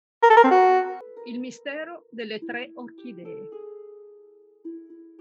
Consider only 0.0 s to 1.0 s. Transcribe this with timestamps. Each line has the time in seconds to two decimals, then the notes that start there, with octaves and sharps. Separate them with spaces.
0.23 A#4
0.30 A4
0.37 A#4
0.44 C4
0.51 F#4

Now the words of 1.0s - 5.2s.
Il mistero delle tre orchidee.